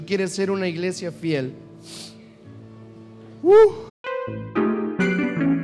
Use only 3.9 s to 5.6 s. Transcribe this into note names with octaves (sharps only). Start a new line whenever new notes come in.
B4 C5
A1
A3 D#4 F4 G4 G#4
F#3 B3 G4 F#6 C7 D7
B3 D4
E3 A3 C#4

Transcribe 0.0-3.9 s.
quieres ser una iglesia fiel. Uh,